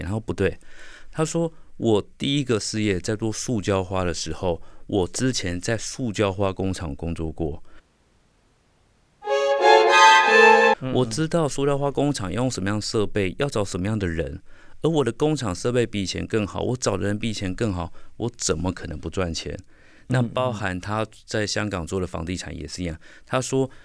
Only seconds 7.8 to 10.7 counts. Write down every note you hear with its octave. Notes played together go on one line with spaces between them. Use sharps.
G#4 C#5
F4 F#4 A4 C#5 F5 G#5
A5 C6 D#6 G6 G#6 B6
A3 A4 A#4 C5 G#5 A5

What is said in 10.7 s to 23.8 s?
我知道塑胶花工厂要用什么样设备，要找什么样的人，而我的工厂设备比以前更好，我找的人比以前更好，我怎么可能不赚钱？”那包含他在香港做的房地产也是一样。他说